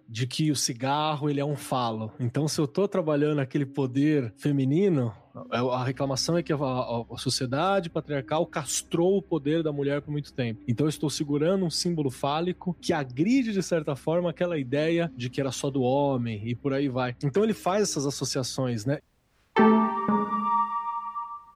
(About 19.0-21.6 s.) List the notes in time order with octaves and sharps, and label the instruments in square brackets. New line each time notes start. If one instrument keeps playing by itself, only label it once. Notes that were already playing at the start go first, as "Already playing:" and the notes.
[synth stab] A3 G4 A4 [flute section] A#5 D6
[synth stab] G#3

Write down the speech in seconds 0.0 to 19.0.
de que o cigarro ele é um falo. Então, se eu tô trabalhando aquele poder feminino, a a reclamação é que a, a- a sociedade patriarcal castrou o poder da mulher por muito tempo. Então eu estou segurando um símbolo fálico que agride, de certa forma, aquela ideia de que era só do homem e por aí vai. Então ele faz essas associações, né?